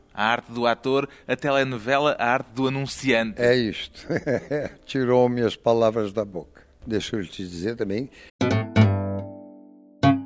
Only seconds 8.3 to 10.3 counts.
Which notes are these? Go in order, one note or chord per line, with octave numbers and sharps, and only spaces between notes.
B2
A2
A2
G2
C#3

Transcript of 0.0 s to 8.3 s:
a arte do ator, a telenovela, a arte do anunciante. É isto. Tirou-me as palavras da boca. Deixa eu te dizer também